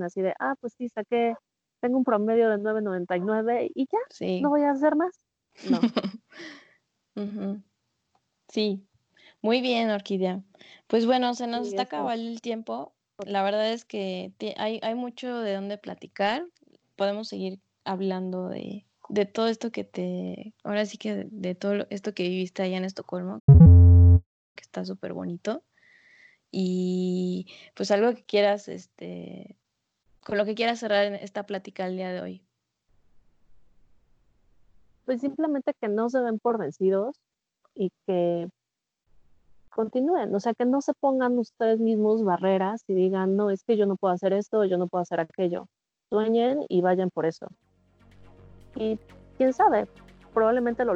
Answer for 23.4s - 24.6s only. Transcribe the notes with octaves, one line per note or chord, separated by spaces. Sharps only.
C#3
E2
E3
F2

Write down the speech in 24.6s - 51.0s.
que está súper bonito. Y pues algo que quieras, este, con lo que quieras cerrar esta plática el día de hoy. Pues simplemente que no se den por vencidos y que continúen, o sea, que no se pongan ustedes mismos barreras y digan, no, es que yo no puedo hacer esto, yo no puedo hacer aquello. Sueñen y vayan por eso. Y quién sabe, probablemente lo